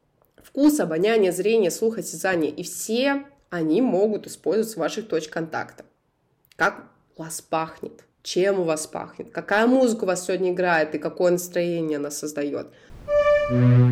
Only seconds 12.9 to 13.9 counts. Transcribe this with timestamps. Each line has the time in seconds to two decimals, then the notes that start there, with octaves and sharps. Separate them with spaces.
13.06 D5
13.48 B2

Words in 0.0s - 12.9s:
Вкус, обоняние, зрение, слух, осязание. И все они могут использоваться в ваших точках контакта. Как у вас пахнет, чем у вас пахнет, какая музыка у вас сегодня играет и какое настроение она создает.